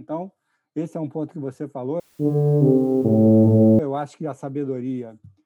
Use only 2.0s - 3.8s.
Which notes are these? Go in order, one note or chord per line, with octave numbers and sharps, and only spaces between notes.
D3
C3
A2
A2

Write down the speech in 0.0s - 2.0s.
Então, esse é um ponto que você falou.